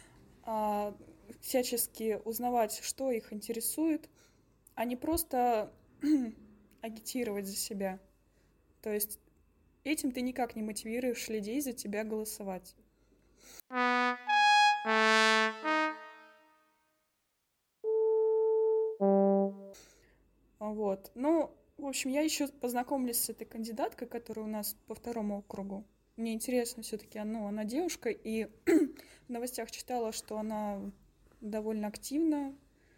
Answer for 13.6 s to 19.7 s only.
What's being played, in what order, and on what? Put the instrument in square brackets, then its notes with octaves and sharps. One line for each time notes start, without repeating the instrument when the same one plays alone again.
[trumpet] B3
G#5
A3
D#4
[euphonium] A4
G3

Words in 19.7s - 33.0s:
Вот. Ну, в общем, я еще познакомилась с этой кандидаткой, которая у нас по второму округу. Мне интересно все-таки, ну, она девушка, и в новостях читала, что она довольно активно.